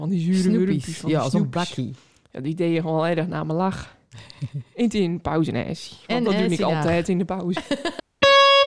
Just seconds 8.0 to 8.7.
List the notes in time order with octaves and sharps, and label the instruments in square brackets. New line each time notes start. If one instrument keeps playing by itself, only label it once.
[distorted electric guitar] C#5